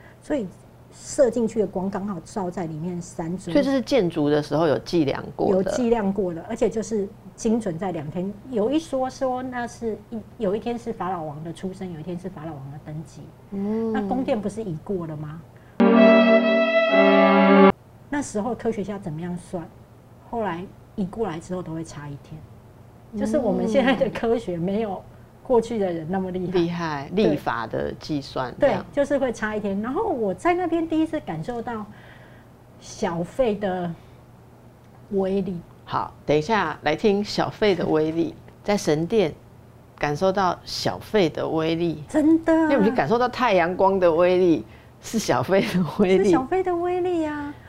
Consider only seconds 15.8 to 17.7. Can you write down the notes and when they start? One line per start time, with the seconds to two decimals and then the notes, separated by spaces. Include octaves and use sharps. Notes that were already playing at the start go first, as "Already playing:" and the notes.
Already playing: G3 A#3 C#4
15.95 E5
16.43 E5
16.91 G3 C#4